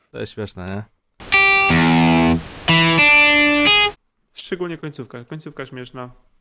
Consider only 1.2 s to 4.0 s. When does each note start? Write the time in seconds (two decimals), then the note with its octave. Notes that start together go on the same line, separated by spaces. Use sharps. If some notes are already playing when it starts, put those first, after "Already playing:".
1.34 G4
1.70 E2
2.69 E3
2.99 D4
3.67 G#4